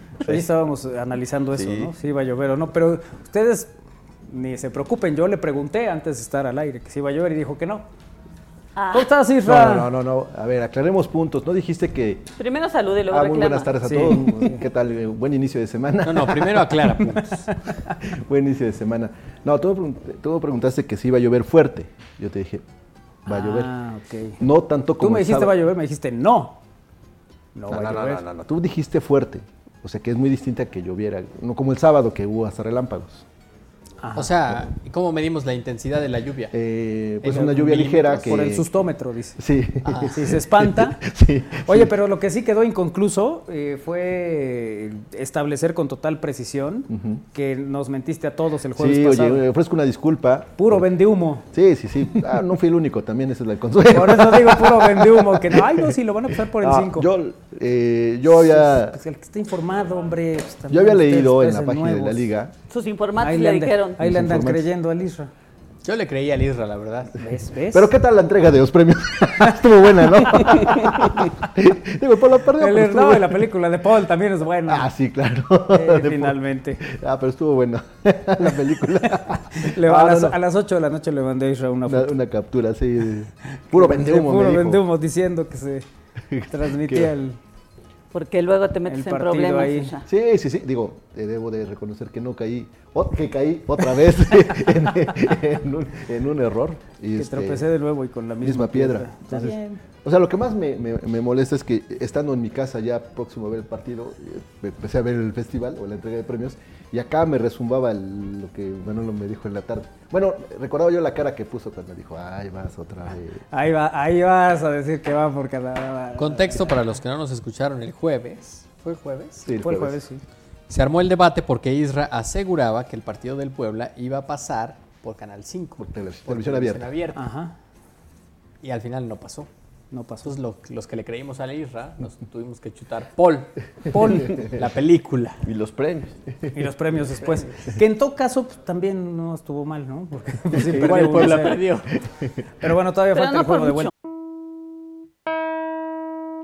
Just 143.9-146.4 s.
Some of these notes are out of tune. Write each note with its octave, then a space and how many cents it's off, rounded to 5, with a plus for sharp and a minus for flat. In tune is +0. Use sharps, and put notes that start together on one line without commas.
E4 -25
E4 -45